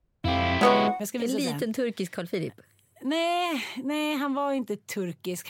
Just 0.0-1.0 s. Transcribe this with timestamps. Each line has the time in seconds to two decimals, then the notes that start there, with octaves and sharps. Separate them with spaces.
0.25 F2 E4 G4 F5
0.61 F#3 G#3 B3 F#4 F#5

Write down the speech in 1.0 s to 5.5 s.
Jag ska En visa liten turkisk Carl Philip. Nej, nej, han var inte turkisk.